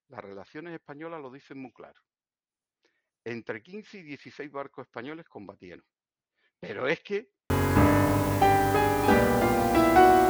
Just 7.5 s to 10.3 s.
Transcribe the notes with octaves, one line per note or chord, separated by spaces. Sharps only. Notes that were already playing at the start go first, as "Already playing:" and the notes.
Already playing: F#1 E2 C#3 F#3 G#4
G#1 G2 D3
G4 G5
G#4 G#5
G#5
B1 A#2 G3 B3 G4 G5
F4 F5
E4 E5
F#4 F#5